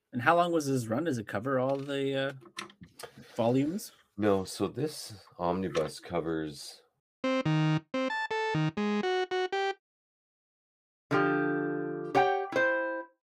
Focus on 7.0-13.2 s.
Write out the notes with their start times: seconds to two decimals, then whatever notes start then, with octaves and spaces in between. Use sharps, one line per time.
7.24 C4
7.45 D#3
7.94 C4
8.10 A5
8.31 A4
8.54 D#3
8.77 G#3
9.03 F#4
9.31 F#4
9.52 G4
11.11 D3 F3 G4
12.15 G4 C#5 F#5 G5
12.52 E4 C5